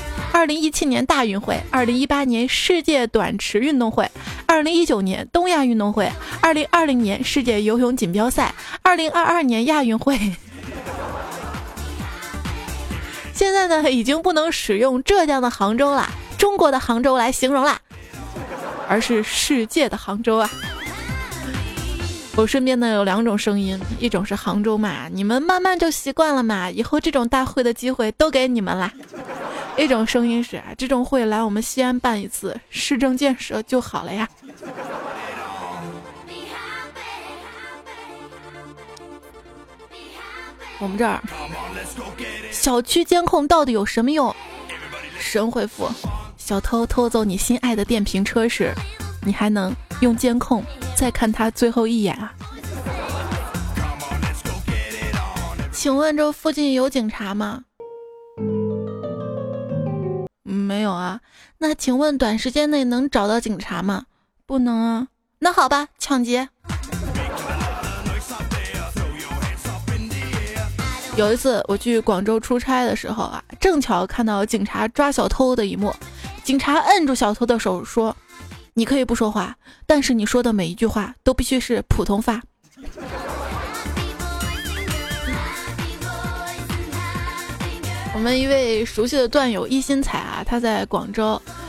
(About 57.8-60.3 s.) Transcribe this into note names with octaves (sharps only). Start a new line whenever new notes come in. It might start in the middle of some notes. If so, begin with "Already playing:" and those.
Already playing: A#4
G#2 E3 G#3 C4 A4
B4
A#4
D5
D#5
A#2 F3 G#3 B3 D5
C5
C#5
C#5
G#2 D#3 G3 A#3 C5
G4
F#4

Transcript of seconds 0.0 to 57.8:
二零一七年大运会，二零一八年世界短池运动会，二零一九年东亚运动会，二零二零年世界游泳锦标赛，二零二二年亚运会。现在呢，已经不能使用浙江的杭州啦，中国的杭州来形容啦，而是世界的杭州啊。我身边呢有两种声音，一种是杭州嘛，你们慢慢就习惯了嘛，以后这种大会的机会都给你们啦。一种声音是这种会来我们西安办一次，市政建设就好了呀。我们这儿小区监控到底有什么用？神回复：小偷偷走你心爱的电瓶车时，你还能用监控。再看他最后一眼啊！请问这附近有警察吗？